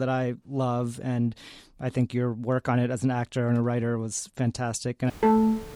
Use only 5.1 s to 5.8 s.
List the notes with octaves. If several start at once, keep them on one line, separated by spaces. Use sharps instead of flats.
A3 A4